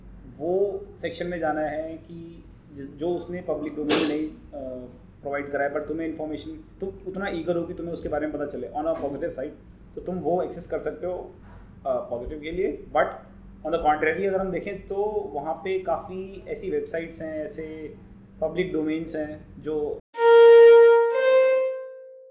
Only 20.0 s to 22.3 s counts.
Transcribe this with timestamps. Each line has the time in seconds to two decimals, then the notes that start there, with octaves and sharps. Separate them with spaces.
20.17 A#4
21.12 C5